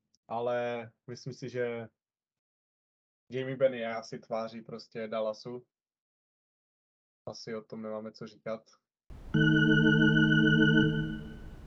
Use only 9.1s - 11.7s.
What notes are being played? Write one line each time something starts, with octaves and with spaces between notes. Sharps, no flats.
D#3 A3 F#6